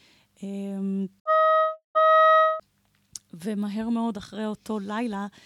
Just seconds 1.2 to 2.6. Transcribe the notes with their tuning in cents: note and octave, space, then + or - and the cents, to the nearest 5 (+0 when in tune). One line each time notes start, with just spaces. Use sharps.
D#5 +30
D#5 +35